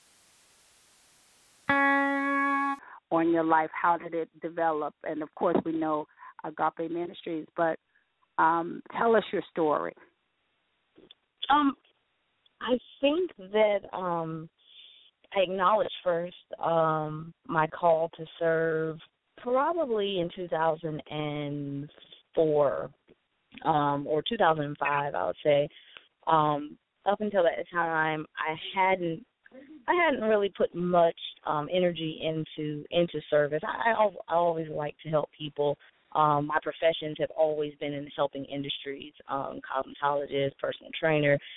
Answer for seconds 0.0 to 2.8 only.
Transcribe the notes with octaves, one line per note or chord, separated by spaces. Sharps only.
C#4